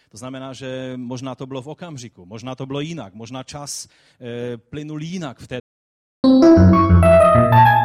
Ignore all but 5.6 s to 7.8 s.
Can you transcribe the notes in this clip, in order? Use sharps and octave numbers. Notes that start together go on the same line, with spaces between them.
C4
E4
F#2
C#6
F2
E5
D#5
A#2
A5
G#5